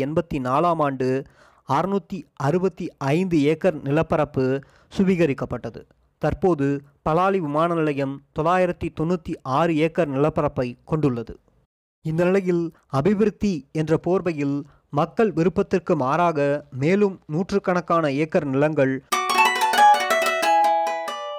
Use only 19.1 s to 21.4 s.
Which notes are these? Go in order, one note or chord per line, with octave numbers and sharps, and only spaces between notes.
F#4 D6
C#6
F#4 A5
B5
B4
A5
F#5
D5 G#5
F#5
F#4
E5
F#4 E5
E4 G#5
E4
B4
D5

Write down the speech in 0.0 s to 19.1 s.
எண்பத்தி நாலாம் ஆண்டு அறுநூற்றி அறுபத்தி ஐந்து ஏக்கர் நிலப்பரப்பு சுவீகரிக்கப்பட்டது. தற்போது பலாலி விமான நிலையம் தொள்ளாயிரத்தி தொண்ணூற்றி ஆறு ஏக்கர் நிலப்பரப்பை கொண்டுள்ளது. இந்த நிலையில் அபிவிருத்தி என்ற போர்வையில் மக்கள் விருப்பத்திற்கு மாறாக மேலும் நூற்றுக்கணக்கான ஏக்கர் நிலங்கள்